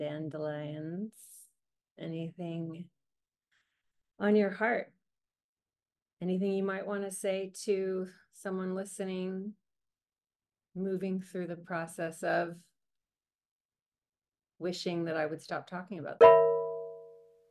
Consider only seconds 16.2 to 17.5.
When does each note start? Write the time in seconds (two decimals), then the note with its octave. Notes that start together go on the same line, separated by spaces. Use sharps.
16.21 A#4 C#5 E5 B5